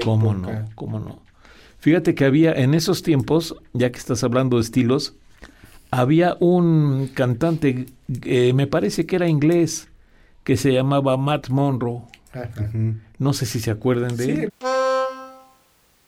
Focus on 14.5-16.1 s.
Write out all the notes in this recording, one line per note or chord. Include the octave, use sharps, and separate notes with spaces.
C4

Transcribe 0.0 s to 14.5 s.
¿Cómo no? ¿Cómo no? Fíjate que había en esos tiempos, ya que estás hablando de estilos, había un cantante, eh, me parece que era inglés, que se llamaba Matt Monroe. Ajá. No sé si se acuerdan de Sí, él.